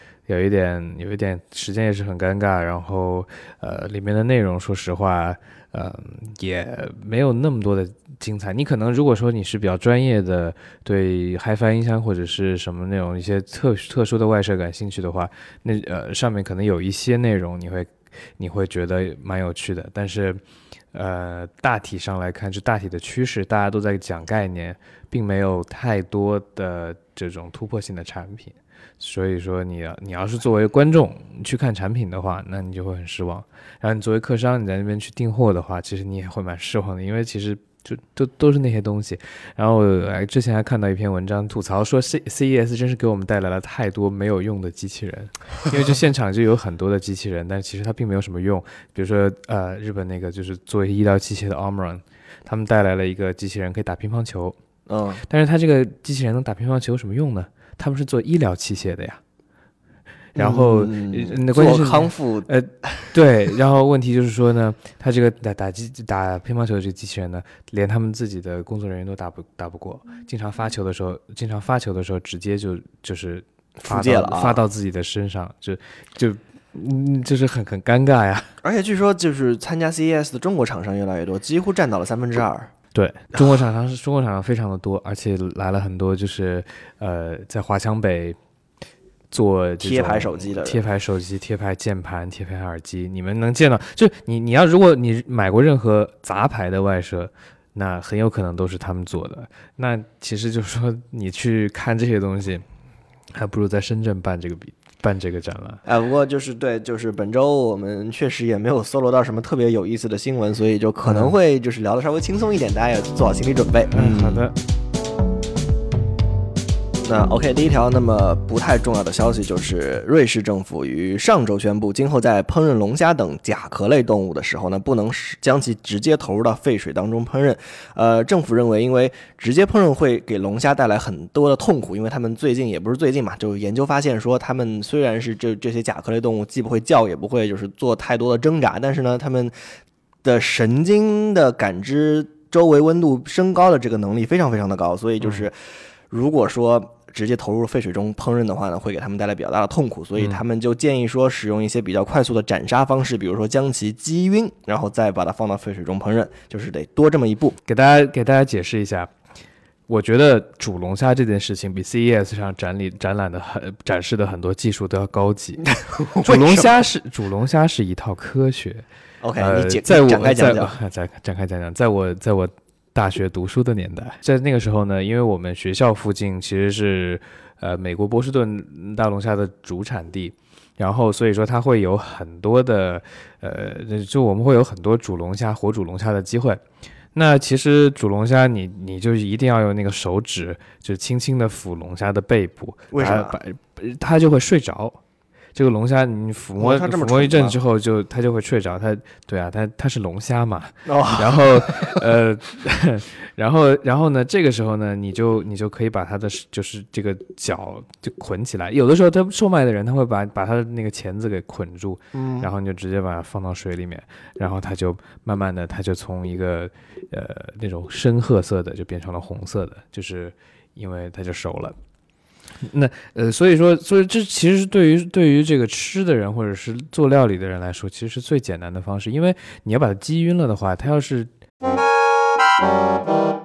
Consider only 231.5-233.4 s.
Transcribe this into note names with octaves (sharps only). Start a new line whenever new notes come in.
F#2 C4
A#4 C#5 G#5
G5 B5 C6 E6 F6
F#2 F#3 G3 C#4
D#3 E3 G3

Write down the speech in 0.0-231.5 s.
有一点有一点时间也是很尴尬，然后呃里面的内容说实话，呃也没有那么多的精彩。你可能如果说你是比较专业的，对 HiFi 音箱或者是什么那种一些特特殊的外设感兴趣的话，那呃上面可能有一些内容你会你会觉得蛮有趣的，但是呃大体上来看，就大体的趋势，大家都在讲概念，并没有太多的这种突破性的产品。所以说你要你要是作为观众去看产品的话，那你就会很失望。然后你作为客商，你在那边去订货的话，其实你也会蛮失望的，因为其实就都都是那些东西。然后呃之前还看到一篇文章吐槽说 C CES 真是给我们带来了太多没有用的机器人，因为就现场就有很多的机器人，但其实它并没有什么用。比如说呃日本那个就是作为医疗器械的 Omron，他们带来了一个机器人可以打乒乓球，嗯，但是它这个机器人能打乒乓球有什么用呢？他们是做医疗器械的呀。然后，嗯呃那关键是康复呃对，然后问题就是说呢，他这个打打机打乒乓球的这个机器人呢，连他们自己的工作人员都打不打不过，经常发球的时候，经常发球的时候直接就就是发到了啊发到自己的身上，就就嗯，就是很很尴尬呀。而且据说就是参加 CES 的中国厂商越来越多，几乎占到了三分之二。对，中国厂商是中国厂商非常的多，而且来了很多就是呃，在华强北做这贴牌手机的贴牌手机、贴牌键盘、贴牌耳机，你们能见到，就你你要如果你买过任何杂牌的外设，那很有可能都是他们做的。那其实就是说，你去看这些东西，还不如在深圳办这个比办这个展览。哎，不过就是对，就是本周我们确实也没有搜罗到什么特别有意思的新闻，所以就可能会就是聊得稍微轻松一点，大家要做好心理准备。嗯，好的。那 OK，第一条，那么不太重要的消息就是，瑞士政府于上周宣布，今后在烹饪龙虾等甲壳类动物的时候呢，不能 将其直接投入到沸水当中烹饪。呃，政府认为，因为直接烹饪会给龙虾带来很多的痛苦，因为他们最近也不是最近嘛，就研究发现说，他们虽然是这这些甲壳类动物，既不会叫，也不会就是做太多的挣扎，但是呢，他们的神经的感知周围温度升高的这个能力非常非常的高，所以就是如果说直接投入沸水中烹饪的话呢，会给他们带来比较大的痛苦，所以他们就建议说使用一些比较快速的斩杀方式，比如说将其击晕，然后再把它放到沸水中烹饪，就是得多这么一步。给大家给大家解释一下，我觉得煮龙虾这件事情比 CES 上展里展览的很展示的很多技术都要高级。煮龙虾是煮龙虾是一套科学。OK，、呃你解在我展开讲讲。在展展开讲讲，在我在我大学读书的年代，在那个时候呢，因为我们学校附近其实是呃美国波士顿大龙虾的主产地。然后，所以说它会有很多的，呃，就我们会有很多煮龙虾、活煮龙虾的机会。那其实煮龙虾你，你就一定要用那个手指，就轻轻的抚龙虾的背部，为什么把把它就会睡着。这个龙虾你抚摸、抚摸一阵之后就，它就会睡着。它对啊，它它是龙虾嘛。哦， 然后呃，然后然后呢，这个时候呢，你就你就可以把它的就是这个脚就捆起来。有的时候他售卖的人他会把把它的那个钳子给捆住，嗯，然后你就直接把它放到水里面，然后它就慢慢的，它就从一个呃那种深褐色的就变成了红色的，就是因为它就熟了。那呃，所以说，所以这其实是对于对于这个吃的人或者是做料理的人来说，其实是最简单的方式，因为你要把它击晕了的话，它要是